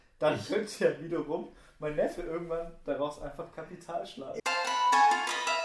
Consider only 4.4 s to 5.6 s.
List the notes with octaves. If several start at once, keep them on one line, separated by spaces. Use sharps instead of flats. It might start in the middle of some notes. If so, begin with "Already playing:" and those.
C5 F5 A5
F#5 B5
A4 F#5 G#5 C#6
F4
B4 D#5 B5
E5 F5